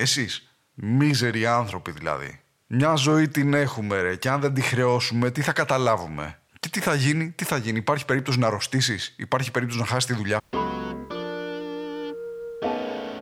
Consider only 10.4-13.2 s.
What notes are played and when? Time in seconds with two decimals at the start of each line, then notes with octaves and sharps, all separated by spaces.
10.53 C#2 F#3 B3 G4 A4 B5
11.11 F3 D4 A#4 D6
12.62 A3 B3 C#4 D#4 G#4 F5 A5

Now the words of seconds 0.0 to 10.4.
Εσείς. Μίζεροι άνθρωποι δηλαδή. Μια ζωή την έχουμε, ρε, και αν δεν τη χρεώσουμε, τι θα καταλάβουμε; Και τι θα γίνει, τι θα γίνει; Υπάρχει περίπτωση να αρρωστήσεις, υπάρχει περίπτωση να χάσεις τη δουλειά